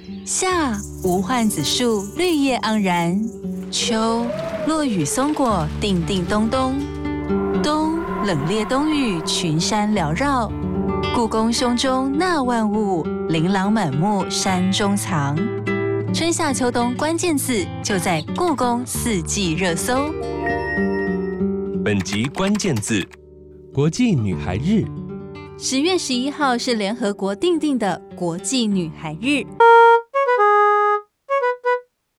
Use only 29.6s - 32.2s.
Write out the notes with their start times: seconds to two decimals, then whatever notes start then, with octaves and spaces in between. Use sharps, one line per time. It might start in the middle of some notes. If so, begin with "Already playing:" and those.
Already playing: A#4
30.15 C#5
30.27 B4
30.38 G#4
31.30 C#5
31.42 B4
31.65 B4